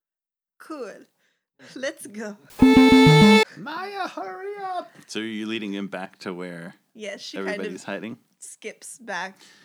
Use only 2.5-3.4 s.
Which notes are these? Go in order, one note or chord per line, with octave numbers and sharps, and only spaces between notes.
C4 A4
C4
C4
D#3
G#3